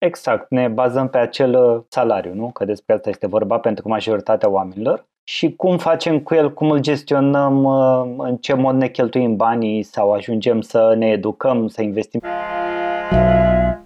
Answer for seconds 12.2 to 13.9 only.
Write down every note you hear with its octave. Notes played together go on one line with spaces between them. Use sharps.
F3 G#3 F4
B1 F#3 E5